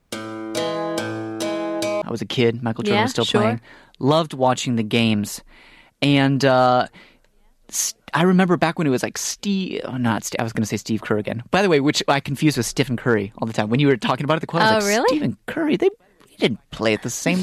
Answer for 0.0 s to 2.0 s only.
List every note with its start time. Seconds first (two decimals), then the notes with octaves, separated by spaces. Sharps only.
0.12 A2
0.55 E3 G#3
0.98 A2
1.40 E3 G#3
1.82 G#3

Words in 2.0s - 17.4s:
I was a kid, Michael Jordan Yeah, was still sure. playing. Loved watching the games, and uh, s- I remember back when it was like Steve. Oh, not Steve, I was going to say Steve Kerr again. By the way, which I confuse with Stephen Curry all the time. When you were talking about it, the quote, Oh, was like, really? Stephen Curry. They, they didn't play at the same